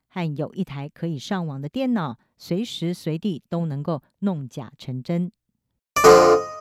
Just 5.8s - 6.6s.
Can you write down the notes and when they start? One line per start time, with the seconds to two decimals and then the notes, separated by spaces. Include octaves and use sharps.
5.97 D5
6.04 F2 D3 F3 D#5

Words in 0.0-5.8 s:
和有一台可以上网的电脑，随时随地都能够弄假成真。